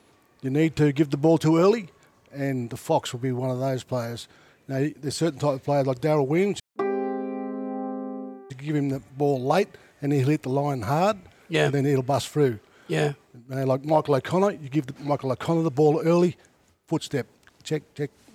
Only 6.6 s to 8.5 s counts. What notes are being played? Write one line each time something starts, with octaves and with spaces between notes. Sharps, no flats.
G#3 C4 G4